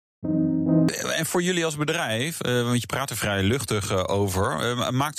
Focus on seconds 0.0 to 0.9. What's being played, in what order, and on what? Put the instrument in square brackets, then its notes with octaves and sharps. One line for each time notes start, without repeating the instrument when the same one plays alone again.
[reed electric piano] F#2 E3 C4 D#4
E3 C4 D#4